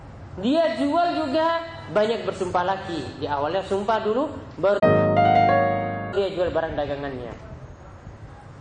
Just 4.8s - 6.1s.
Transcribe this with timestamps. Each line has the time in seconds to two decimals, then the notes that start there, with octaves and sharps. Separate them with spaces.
4.82 G#1 G#2 D#3 F#3 A#3 D#5
5.17 F5
5.25 F#5
5.35 F5
5.49 C#5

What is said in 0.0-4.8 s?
Dia jual juga banyak bersumpah lagi. Di awalnya sumpah dulu baru